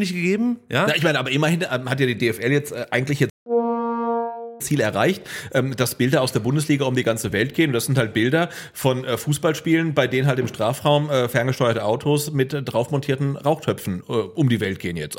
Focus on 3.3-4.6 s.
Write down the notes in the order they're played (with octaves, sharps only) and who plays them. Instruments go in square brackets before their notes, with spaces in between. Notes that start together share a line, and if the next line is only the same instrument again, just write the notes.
[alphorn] A#3